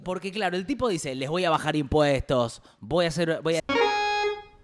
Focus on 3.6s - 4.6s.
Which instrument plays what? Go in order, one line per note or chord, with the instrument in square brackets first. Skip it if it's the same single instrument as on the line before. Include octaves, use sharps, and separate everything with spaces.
[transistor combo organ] C#4
A#4
G#4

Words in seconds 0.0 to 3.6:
Porque claro, el tipo dice, les voy a bajar impuestos, voy a hacer, voy a